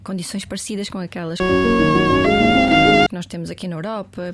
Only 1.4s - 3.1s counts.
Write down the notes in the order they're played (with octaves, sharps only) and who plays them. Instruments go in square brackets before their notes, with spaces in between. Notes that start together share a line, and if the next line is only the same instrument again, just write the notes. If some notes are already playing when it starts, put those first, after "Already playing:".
Already playing: [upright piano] F#3 [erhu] C#5
[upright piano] F#2
A#3
D#3
F#3
F#2
[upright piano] G#3 [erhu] F5
[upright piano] D#2
C4
[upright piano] D#3 [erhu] F5
[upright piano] G#3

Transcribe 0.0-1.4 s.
condições parecidas com aquelas